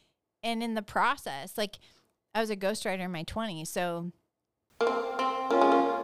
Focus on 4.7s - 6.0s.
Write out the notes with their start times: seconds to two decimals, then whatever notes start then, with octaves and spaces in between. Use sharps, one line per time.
4.81 A#3
4.87 C4
5.19 C4
5.50 A#3 C#4 F4
5.61 G#3
5.72 A#3